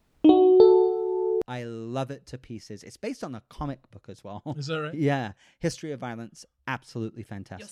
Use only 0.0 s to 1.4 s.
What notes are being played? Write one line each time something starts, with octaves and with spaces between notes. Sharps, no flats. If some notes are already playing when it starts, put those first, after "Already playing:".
D#4
F#4
A4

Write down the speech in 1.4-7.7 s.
I love it to pieces. It's based on a comic book as well. Is that right? yeah, History of Violence, absolutely fantastic.